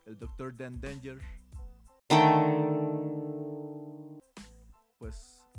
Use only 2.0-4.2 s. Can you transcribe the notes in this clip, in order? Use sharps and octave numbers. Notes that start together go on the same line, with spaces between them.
D3 D#3 A3 G5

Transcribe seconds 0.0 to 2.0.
el doctor Dan Danger.